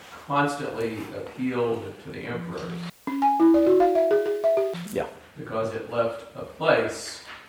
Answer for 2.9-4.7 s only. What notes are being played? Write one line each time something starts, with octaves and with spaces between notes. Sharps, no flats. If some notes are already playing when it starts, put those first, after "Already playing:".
C#4
G#5
E4
D5
F#4
F5
E5
G#4
G#4
E5
G4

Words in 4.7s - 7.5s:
Yeah. Because it left a place